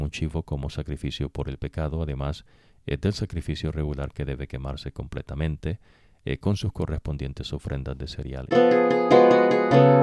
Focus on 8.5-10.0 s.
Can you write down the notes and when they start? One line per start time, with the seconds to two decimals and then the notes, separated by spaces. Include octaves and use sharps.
8.51 F3 B3 A4
8.71 G#4
8.90 G#4
9.11 F3 G#3 B3 F#4
9.31 F#4
9.51 G#4
9.71 C#3 F#3 B3 A4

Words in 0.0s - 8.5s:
un chivo como sacrificio por el pecado, además eh, del sacrificio regular que debe quemarse completamente, eh, con sus correspondientes ofrendas de cereal